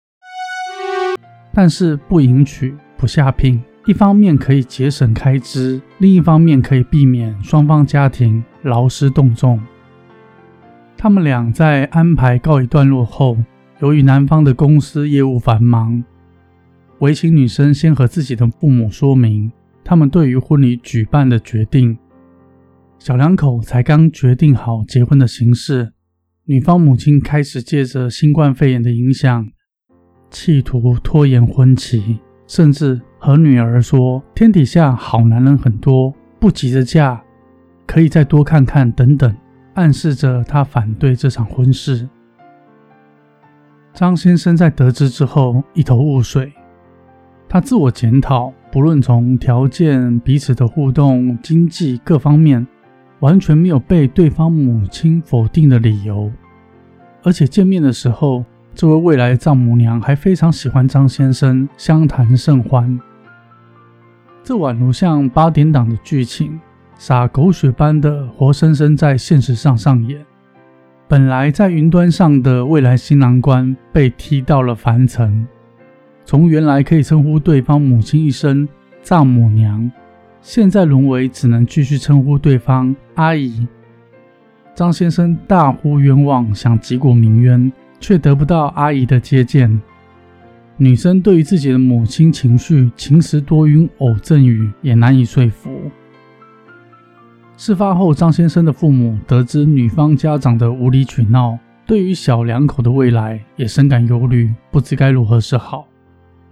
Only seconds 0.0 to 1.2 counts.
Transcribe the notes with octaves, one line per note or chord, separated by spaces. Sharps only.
F#5
F#4 G4